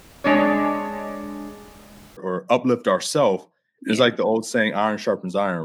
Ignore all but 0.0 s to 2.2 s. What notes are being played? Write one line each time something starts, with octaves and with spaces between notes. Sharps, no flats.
G#3 D4 C#5